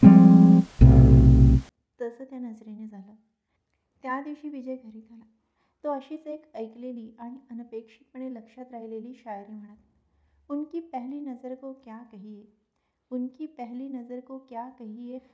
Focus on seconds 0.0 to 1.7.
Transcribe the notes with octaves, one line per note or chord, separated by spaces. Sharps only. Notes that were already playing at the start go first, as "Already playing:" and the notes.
F3 G3 G#3 C4
B1 A2 C3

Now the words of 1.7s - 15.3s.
तसं त्या नजरेने झालं. त्या दिवशी विजय घरी आला तो अशीच एक ऐकलेली आणि अनपेक्षितपणे लक्षात राहिलेली शायरी म्हणत उनकी पहली नज़र को क्या कहिए? उनकी पहली नज़र को क्या कहिए?